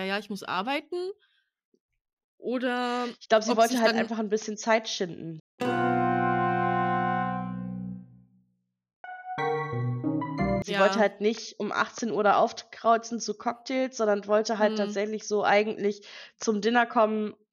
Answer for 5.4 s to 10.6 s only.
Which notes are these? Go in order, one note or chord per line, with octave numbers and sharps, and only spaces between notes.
B1 B3 C4 F4 F#5
F#5
D3 A#4 G5 C#6 B6
B2
D#3 C#4 D#4
B5
B1 D#3 G3 F4 D5 C7